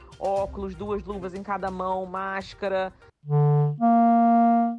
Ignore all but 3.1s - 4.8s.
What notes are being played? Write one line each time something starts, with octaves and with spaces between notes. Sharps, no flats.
D3
A#3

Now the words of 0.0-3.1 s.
óculos, duas luvas em cada mão, máscara,